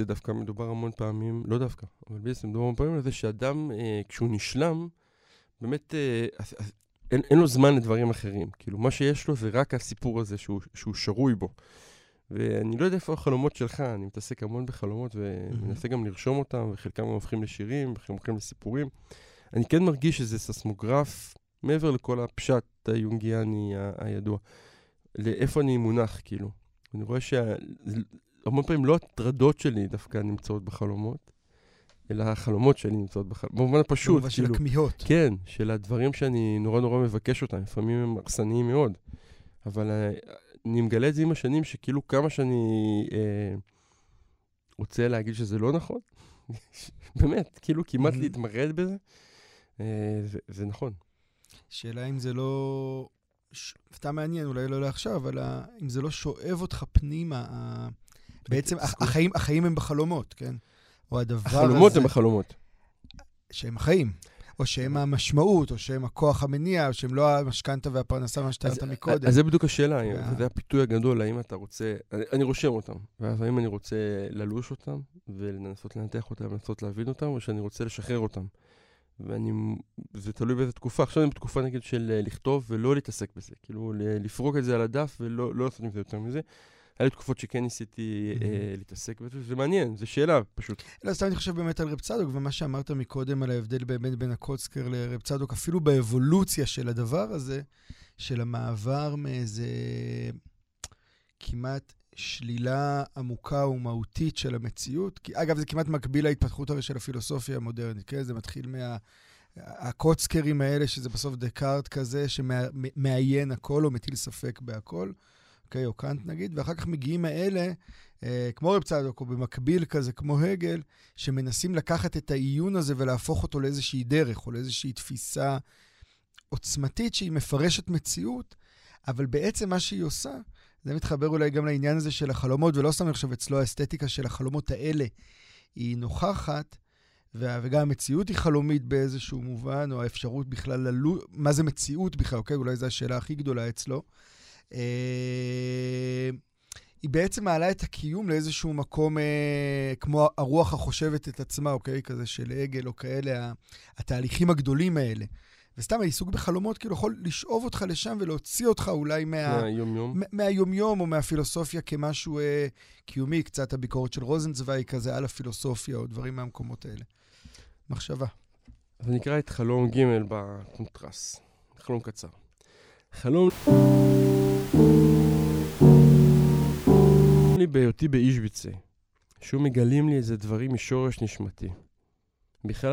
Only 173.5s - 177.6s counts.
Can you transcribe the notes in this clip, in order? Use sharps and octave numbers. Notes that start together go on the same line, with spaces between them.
C3 G3 D4
D#2 D#3 A3
D2 D3 F#3 A#3
D2 D3 G3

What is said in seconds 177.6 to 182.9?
לי בהיותי באישביצה, שוב מגלים לי איזה דברים משורש נשמתי. בכלל